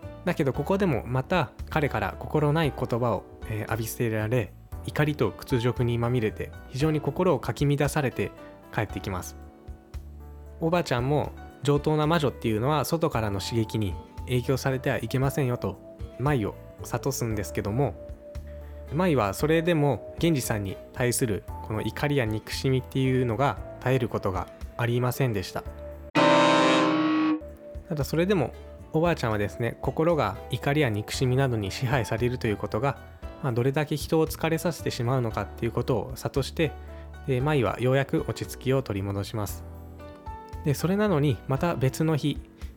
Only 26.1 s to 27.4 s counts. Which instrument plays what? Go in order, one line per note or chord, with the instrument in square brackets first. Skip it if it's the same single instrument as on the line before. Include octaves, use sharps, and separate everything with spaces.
[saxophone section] C3 [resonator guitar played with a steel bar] E3 D4 [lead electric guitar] D#4 B4